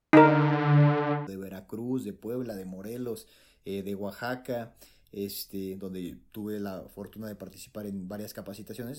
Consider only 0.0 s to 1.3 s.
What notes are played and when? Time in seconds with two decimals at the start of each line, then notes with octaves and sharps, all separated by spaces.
0.13 D3 D#4 A#4